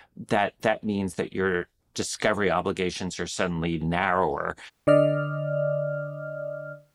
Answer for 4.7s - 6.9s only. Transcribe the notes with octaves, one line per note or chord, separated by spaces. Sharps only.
D3 D5 D#5 F6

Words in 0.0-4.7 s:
that that means that you're discovery obligations are suddenly narrower.